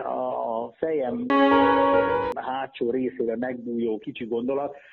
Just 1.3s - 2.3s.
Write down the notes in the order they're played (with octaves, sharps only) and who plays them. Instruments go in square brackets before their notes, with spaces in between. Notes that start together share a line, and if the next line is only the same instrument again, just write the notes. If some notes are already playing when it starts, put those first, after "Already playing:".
Already playing: [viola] C#4 [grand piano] G#4
[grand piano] A#4
B4
C#5
A#4
B4